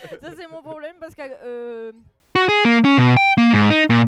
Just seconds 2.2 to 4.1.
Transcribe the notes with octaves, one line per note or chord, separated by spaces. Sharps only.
F#4
G#4
A#3
C#4
B2
G5
A#3
G#2
D#4
A#2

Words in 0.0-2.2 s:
Ça c'est mon problème parce que